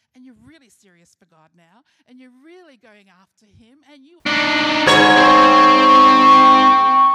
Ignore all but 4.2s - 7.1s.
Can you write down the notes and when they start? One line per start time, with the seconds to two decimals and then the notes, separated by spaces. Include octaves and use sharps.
4.26 D4 D#4
4.86 G#2 C#5
5.17 C4 C5 C#6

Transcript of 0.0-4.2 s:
and you're really serious for God now, and you're really going after Him, and you